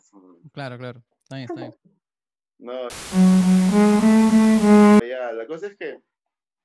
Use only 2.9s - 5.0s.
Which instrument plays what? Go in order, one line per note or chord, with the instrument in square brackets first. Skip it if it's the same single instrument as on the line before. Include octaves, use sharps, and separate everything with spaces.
[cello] F#3
F#3
G#3
A3
A3
G#3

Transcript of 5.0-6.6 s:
ya, la cosa es que